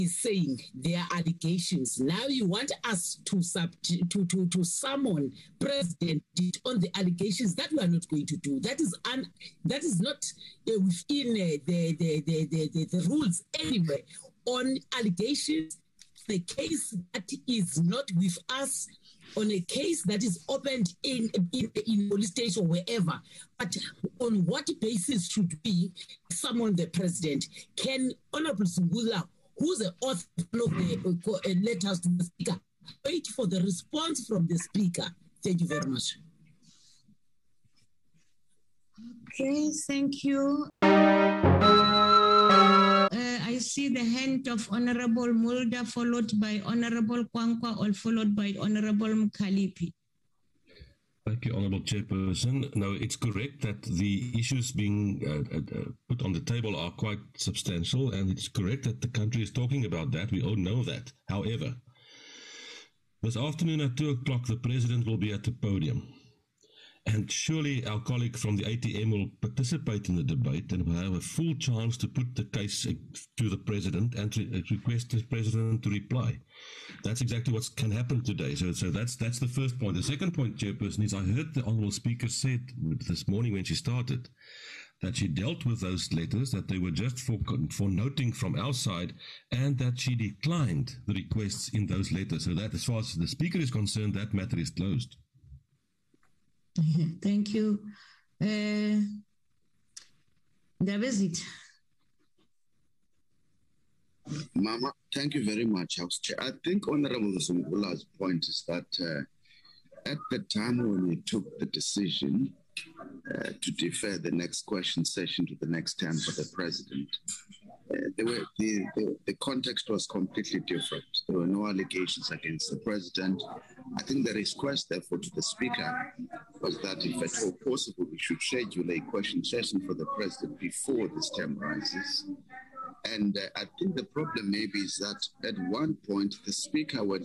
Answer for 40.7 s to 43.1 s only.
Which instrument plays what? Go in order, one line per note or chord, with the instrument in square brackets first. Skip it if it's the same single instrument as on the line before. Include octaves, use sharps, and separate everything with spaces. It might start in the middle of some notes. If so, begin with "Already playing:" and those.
[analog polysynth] G3 D#4
F#2 C#3
[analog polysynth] G#3 [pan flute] E6
[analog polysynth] G3 C#5